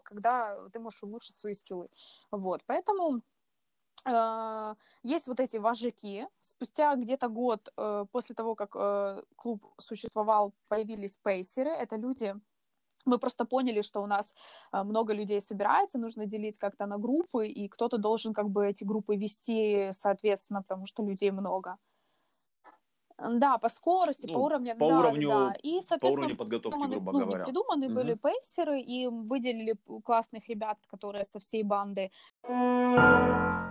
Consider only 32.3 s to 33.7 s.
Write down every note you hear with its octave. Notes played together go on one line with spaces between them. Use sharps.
B3
F1 F6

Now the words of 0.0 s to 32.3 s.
когда ты можешь улучшить свои скиллы, вот, поэтому есть вот эти вожаки. Спустя где-то год э, после того, как э, клуб существовал, появились пейсеры. Это люди, мы просто поняли, что у нас много людей собирается, нужно делить как-то на группы, и кто-то должен как бы эти группы вести соответственно, потому что людей много. Да, по скорости, ну, по уровню, по да, уровню, да. И, по уровню подготовки, придуманы, грубо ну, говоря. придуманы угу. были пейсеры, и выделили классных ребят, которые со всей банды